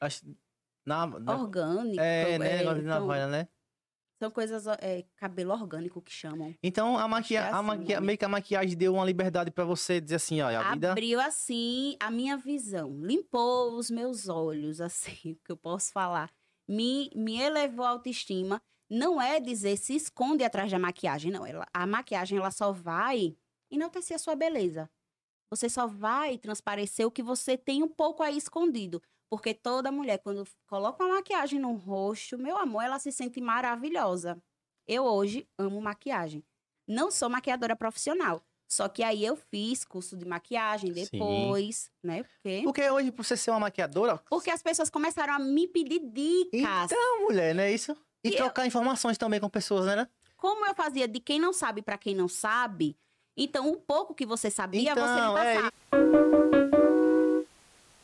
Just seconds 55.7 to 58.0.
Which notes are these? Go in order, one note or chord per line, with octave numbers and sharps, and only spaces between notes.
C#4 D#4 F#4 B4
D4
D4
C#4
D4 D#4 F#4 B4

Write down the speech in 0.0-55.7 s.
acho- Na, na- Orgânico. é, né? Negócio de são, navalha, né? São coisas, é, cabelo orgânico que chamam. Então a maquia... é a assim, né? meio que a maquiagem deu uma liberdade pra você dizer assim, ó, a vida. Abriu assim a minha visão, limpou os meus olhos, assim, o que eu posso falar. Me, me elevou a autoestima. Não é dizer se esconde atrás da maquiagem, não. Ela, a maquiagem ela só vai enaltecer a sua beleza. Você só vai transparecer o que você tem um pouco aí escondido. Porque toda mulher, quando coloca uma maquiagem no rosto, meu amor, ela se sente maravilhosa. Eu hoje amo maquiagem. Não sou maquiadora profissional. Só que aí eu fiz curso de maquiagem Sim. depois, né? Porque, Porque hoje, por você ser uma maquiadora. porque as pessoas começaram a me pedir dicas. Então, mulher, não é isso? E, E eu- trocar informações também com pessoas, né? Como eu fazia de quem não sabe pra quem não sabe, então o pouco que você sabia, você me Então, passava.